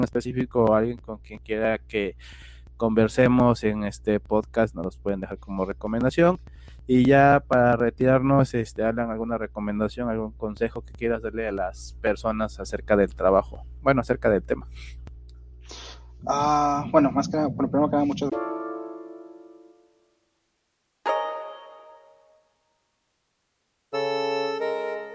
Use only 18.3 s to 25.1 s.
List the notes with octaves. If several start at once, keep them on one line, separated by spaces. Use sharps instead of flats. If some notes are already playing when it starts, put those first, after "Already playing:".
E4 F4 A4 C#5 D5 F5
G#4 A#4 C#5 D#5
C#3 A4 E6
G#3 A#4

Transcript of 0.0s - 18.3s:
en específico o alguien con quien quiera que conversemos en este podcast, nos los pueden dejar como recomendación. Y ya para retirarnos, este, Alan, alguna recomendación, algún consejo que quieras darle a las personas acerca del trabajo, bueno, acerca del tema. Ah, bueno, más que nada, primero que nada, muchas